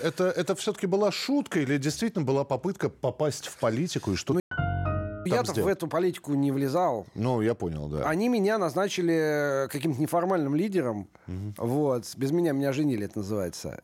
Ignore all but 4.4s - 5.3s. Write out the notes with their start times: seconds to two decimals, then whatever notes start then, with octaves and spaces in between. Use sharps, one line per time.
4.51 F#6
4.58 F#1 F5 F6
4.85 G#2 D#5 D#6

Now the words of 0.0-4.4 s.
Это, это все-таки была шутка или действительно была попытка попасть в политику и что-то Ну,